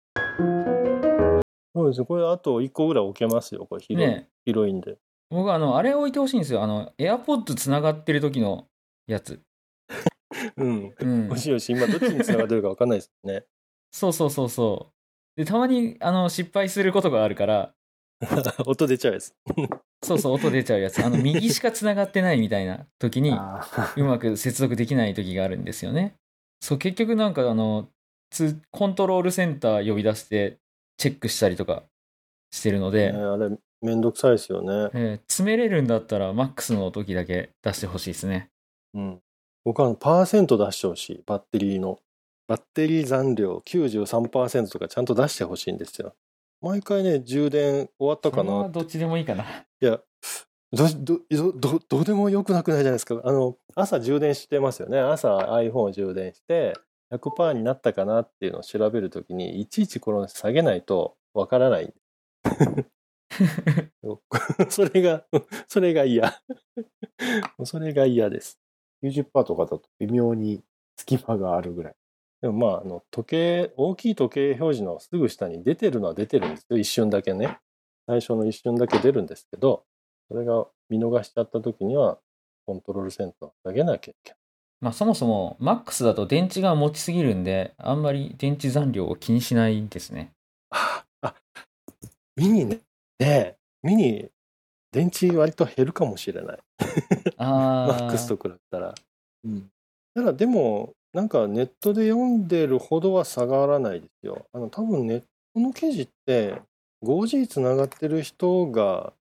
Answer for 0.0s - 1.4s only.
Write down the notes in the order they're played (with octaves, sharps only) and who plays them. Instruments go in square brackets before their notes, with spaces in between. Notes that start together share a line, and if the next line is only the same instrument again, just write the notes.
[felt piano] G#6
F3
B3
C5
D#4
E2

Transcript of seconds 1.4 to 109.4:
そうですね。これあと1個ぐらい置けますよ。これ広い,、ね広いんで。僕はあの、あれ置いてほしいんですよ。あの、AirPods つながってる時の やつ。うん。うんも。しよし、今どっちに繋がってるか分かんないですね。そうそうそうそう。で、たまに、あの、失敗することがあるから、音出ちゃうやつ。そうそう、音出ちゃうやつ。あの、右しか繋がってないみたいな時に、うまく接続できない時があるんですよね。そう、結局なんかあの、つコントロールセンター呼び出して、チェックしたりとかしてるので、ねあれ、めんどくさいですよね。えー詰めれるんだったら、マックスの時だけ出してほしいですね。うん。僕はパーセント出してほしい。バッテリーの。バッテリー残量93%とかちゃんと出してほしいんですよ。毎回ね、充電終わったかなどっちでもいいかな。いや、ど、ど、ど、どどうでもよくなくないじゃないですか。あの、朝充電してますよね。朝 iPhone 充電して、100%になったかなっていうのを調べるときに、いちいちこの下げないとわからない。それが、それが嫌。それが嫌です。90%とかだと微妙に 隙間があるぐらい。でもまあ、あの、時計、大きい時計表示のすぐ下に出てるのは出てるんですよ。一瞬だけね。最初の一瞬だけ出るんですけど、それが見逃しちゃった時には、コントロールセンターを下げなきゃいけない。まあそもそも MAX だと電池が持ちすぎるんで、あんまり電池残量を気にしないですね。あ、 あ、ミニね。で、ミニ、電池割と減るかもしれない。あマックスと比べたら。うん。ただでも、なんかネットで読んでるほどは下がらないですよ。あの、多分ネットの記事って、5G つながってる人が